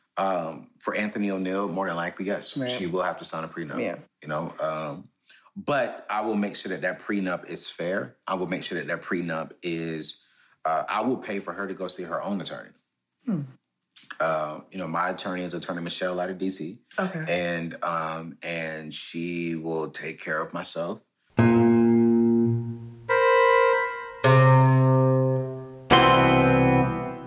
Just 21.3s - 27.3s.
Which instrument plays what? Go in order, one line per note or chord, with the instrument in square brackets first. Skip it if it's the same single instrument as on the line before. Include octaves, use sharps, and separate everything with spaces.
[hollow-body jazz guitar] A#2
[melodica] A#4 C5 B5
[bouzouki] C3
[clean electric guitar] C2 B2 E3 B3 C4 C6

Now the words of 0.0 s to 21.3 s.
um, for Anthony O'Neal, more than likely, yes, Right. she will have to sign a prenup. Yeah. You know, um, but I will make sure that that prenup is fair. I will make sure that that prenup is. Uh, I will pay for her to go see her own attorney. Uh, you know, my attorney is Attorney Michelle out of DC, Okay. and um, and she will take care of myself.